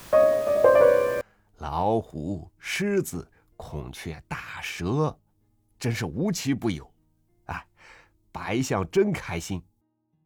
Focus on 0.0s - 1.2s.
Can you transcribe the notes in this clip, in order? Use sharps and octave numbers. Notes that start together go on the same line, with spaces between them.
C#5 D#5
D5
D#5
C5 D5
D5
B4 C#5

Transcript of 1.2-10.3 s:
老虎、狮子、孔雀、大蛇，真是无奇不有。哎，白象真开心。